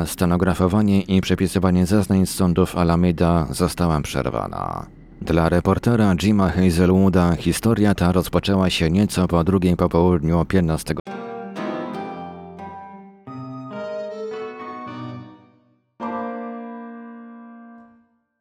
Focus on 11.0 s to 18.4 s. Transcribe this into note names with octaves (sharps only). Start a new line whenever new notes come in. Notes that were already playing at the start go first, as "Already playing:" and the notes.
G3 A#3
D#3 F3 G#3 B3 D#4 E4
F2 G4
G3
C3 D#6
G#3 A#4 D#5
A4
B3 F#4
B3 D#4 F#4 C#6
G2 B2 D#4 D5
A#3 D4 C5 A5 B5 D6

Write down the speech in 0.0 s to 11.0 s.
stenografowanie i przepisywanie zeznań z sądów Alameda została przerwana. Dla reportera Jima Hazelwooda historia ta rozpoczęła się nieco po drugiej po południu 15